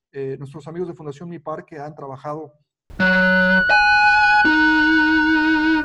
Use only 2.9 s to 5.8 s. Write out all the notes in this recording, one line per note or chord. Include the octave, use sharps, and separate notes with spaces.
F#3 F#6
G#5
D#4